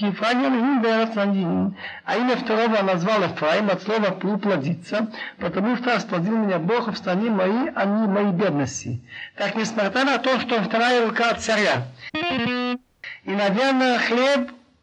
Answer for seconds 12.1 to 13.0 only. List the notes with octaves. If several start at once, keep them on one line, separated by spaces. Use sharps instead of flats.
D#4
F4
C4
A#3
B3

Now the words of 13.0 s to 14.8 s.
и, наверное, хлеб